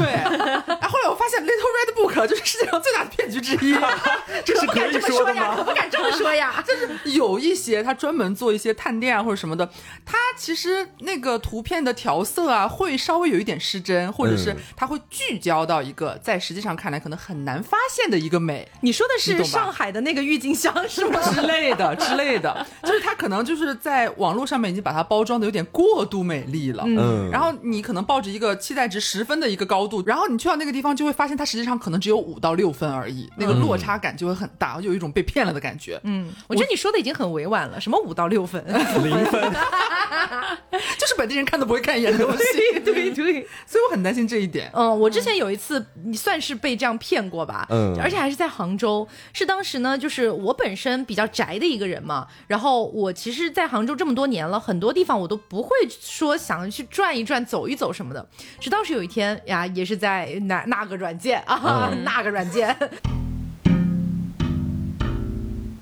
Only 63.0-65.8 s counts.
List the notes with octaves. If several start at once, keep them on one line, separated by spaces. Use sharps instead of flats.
E1
D1 F3 G#3 C4
G1 E2
E1 A1